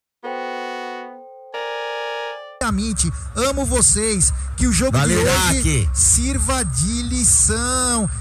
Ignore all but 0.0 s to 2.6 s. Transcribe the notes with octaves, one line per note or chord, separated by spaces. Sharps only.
B3 F#4 A4 C5 G5
A#4 D5 G#5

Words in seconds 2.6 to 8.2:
Amit. Amo vocês. Que o jogo Valeu, de hoje Iraque. sirva de lição.